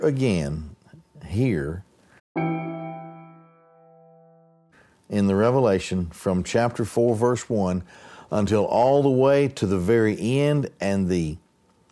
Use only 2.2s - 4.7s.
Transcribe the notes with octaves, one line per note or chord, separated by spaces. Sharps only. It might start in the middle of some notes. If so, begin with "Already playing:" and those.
E3 E4 G5 C#7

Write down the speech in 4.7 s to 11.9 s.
in the Revelation from chapter 4 verse 1 until all the way to the very end and the